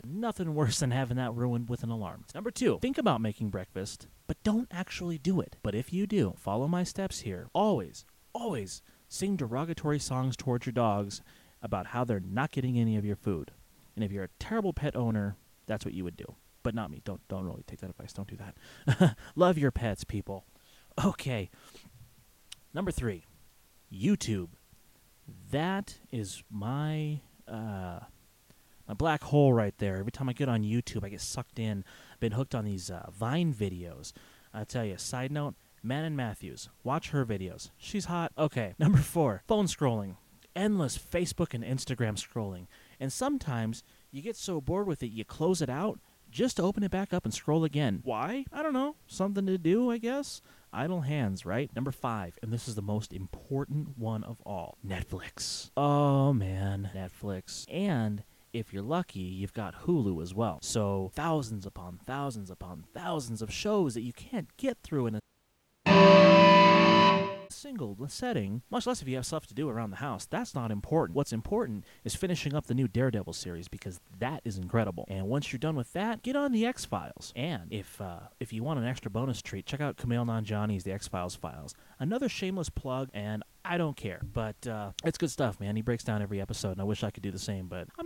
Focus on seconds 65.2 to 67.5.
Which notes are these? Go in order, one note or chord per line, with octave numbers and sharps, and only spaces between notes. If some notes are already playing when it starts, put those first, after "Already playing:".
F#2 A2 F3 G3 D5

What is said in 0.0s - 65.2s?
Nothing worse than having that ruined with an alarm. Number two, think about making breakfast, but don't actually do it. But if you do, follow my steps here. Always, always sing derogatory songs towards your dogs about how they're not getting any of your food. And if you're a terrible pet owner, that's what you would do. But not me. Don't don't really take that advice. Don't do that. Love your pets, people. Okay. Number three, YouTube that is my uh, my black hole right there. Every time I get on YouTube, I get sucked in. I've been hooked on these uh, Vine videos. I tell you. Side note: Manon Mathews. Watch her videos. She's hot. Okay. Number four: phone scrolling, endless Facebook and Instagram scrolling, and sometimes you get so bored with it, you close it out just to open it back up and scroll again. Why? I don't know. Something to do, I guess. Idle hands, right? Number five, and this is the most important one of all Netflix. Oh man, Netflix. And if you're lucky, you've got Hulu as well. So, thousands upon thousands upon thousands of shows that you can't get through in a